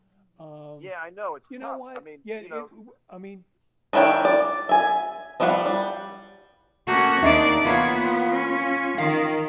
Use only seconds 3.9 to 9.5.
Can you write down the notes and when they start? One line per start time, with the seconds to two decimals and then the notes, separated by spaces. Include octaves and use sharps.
3.93 D#3 D4 E4 C#5 G5
4.25 D5
4.69 E5 G#5
5.40 F3 G3 E4 F5 F#5
5.66 G3
6.87 A3 A#3 C#4 F#4
7.22 D#2 D4 D#4 G#4 D5 E5
7.65 E3 A#3 B3 F4 C#5
8.33 C#4
8.98 D#3 F5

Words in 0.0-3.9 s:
Um, Yeah, I know it's You know tough. what? I mean, yeah. you know, it- I mean,